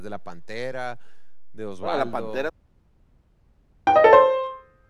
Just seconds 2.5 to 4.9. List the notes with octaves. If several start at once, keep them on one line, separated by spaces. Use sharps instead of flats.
G5
D#5
A4
C5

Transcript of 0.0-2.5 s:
De la Pantera, de Bueno, Osvaldo. la Pantera